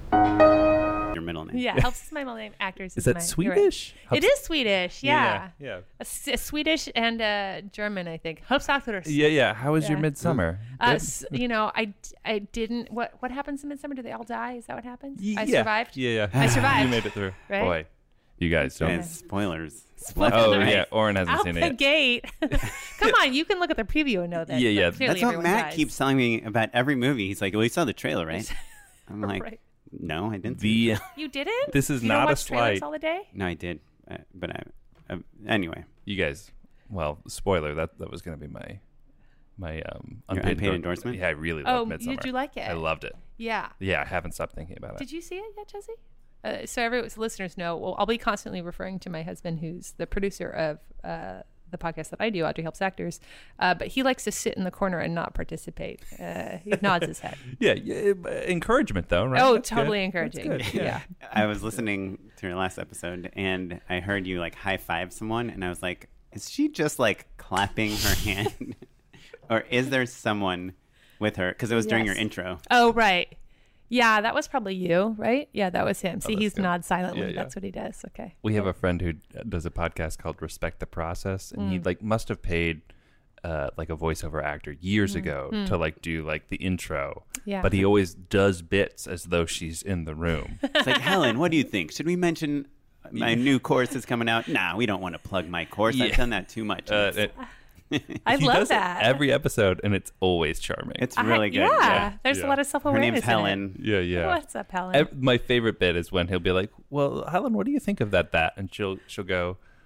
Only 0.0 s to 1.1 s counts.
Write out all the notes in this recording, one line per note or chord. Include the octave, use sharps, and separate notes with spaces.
G#2 F#5
D#5